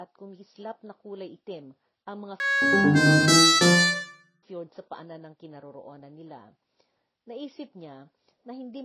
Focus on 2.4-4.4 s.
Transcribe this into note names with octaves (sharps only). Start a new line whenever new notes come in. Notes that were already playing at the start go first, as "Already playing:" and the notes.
Already playing: C#5
C#4
G3
D3
D#3 C5
D#3
D#3
E3 E5
F3 D5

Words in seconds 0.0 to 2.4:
at kumislap na kulay itim ang mga